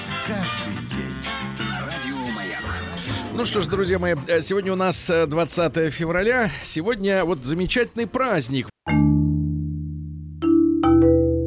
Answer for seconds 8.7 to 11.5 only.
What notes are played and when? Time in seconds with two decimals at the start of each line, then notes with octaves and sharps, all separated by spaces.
8.86 E2 D#3 A3 D4
10.42 D4 E4
10.83 D#2 B2 E4 G5
11.02 B4